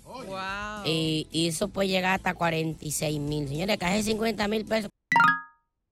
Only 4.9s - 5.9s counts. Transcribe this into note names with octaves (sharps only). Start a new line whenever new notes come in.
A#5 D#6 F6 G#6 B6